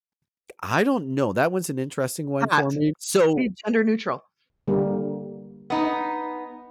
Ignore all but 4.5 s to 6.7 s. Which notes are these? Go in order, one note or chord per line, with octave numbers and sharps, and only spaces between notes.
D3 G3 A#3
B3 D#4